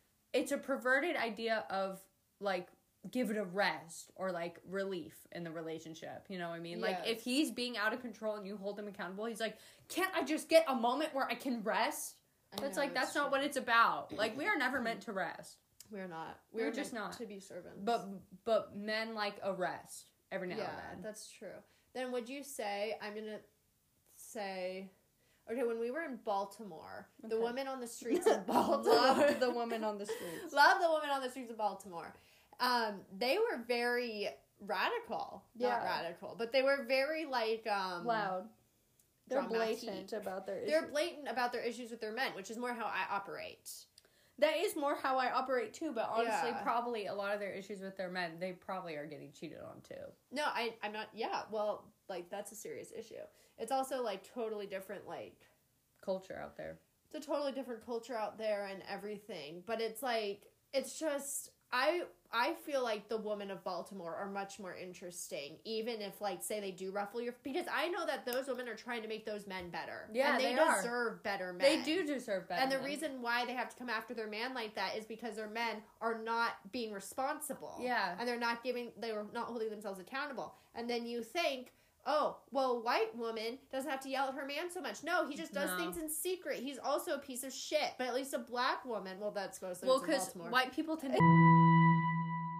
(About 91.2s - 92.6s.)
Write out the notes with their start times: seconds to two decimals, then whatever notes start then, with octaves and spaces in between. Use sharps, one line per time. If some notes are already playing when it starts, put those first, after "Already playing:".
Already playing: E3 B5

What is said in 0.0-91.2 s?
it's a perverted idea of like give it a rest or like relief in the relationship. You know what I mean? Like if he's being out of control and you hold him accountable, he's like, Can't I just get a moment where I can rest? That's know, like that's it's not what it's about. Like we are never meant to rest. We're not. We're We're, just not. to be servants. But but men like a rest every now yeah, and then. that's true. Then would you say I'm gonna say okay when we were in Baltimore, the Okay. women on the streets of Baltimore Loved the woman on the streets. Love the women on the streets of Baltimore. Um, they were very radical. Not Yeah. radical, but they were very like um Loud. They're dramatic. blatant about their issues. They're blatant about their issues with their men, which is more how I operate. That is more how I operate too, but honestly, Yeah. probably a lot of their issues with their men, they probably are getting cheated on too. No, I I'm not. Yeah, well, like that's a serious issue. It's also like totally different. Like Culture out there. it's a totally different culture out there and everything. But it's like it's just I I feel like the women of Baltimore are much more interesting, even if like say they do ruffle your because I know that those women are trying to make those men better. Yeah, and they, they are. deserve better men. They do deserve better. And the men. reason why they have to come after their man like that is because their men are not being responsible. Yeah. And they're not giving, they're not holding themselves accountable. And then you think, oh, well, white woman doesn't have to yell at her man so much. No, he just does No. things in secret. He's also a piece of shit. But at least a black woman, well, that's goes well, because white people tend to